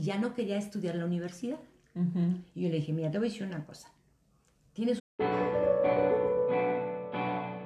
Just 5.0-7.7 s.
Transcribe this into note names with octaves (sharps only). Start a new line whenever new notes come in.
B2 F#3 B3 D4 F#4 A4
B4
D5
C#5
B2 F#3 B3 D4 F#4 C#5
B4
A4
B4
B2 F#3 B3 D4 F#4
B2 F#3 B3 D4 F#4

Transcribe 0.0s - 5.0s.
ya no quería estudiar la universidad. Y yo le dije, mira, te voy a decir una cosa. ¿Tienes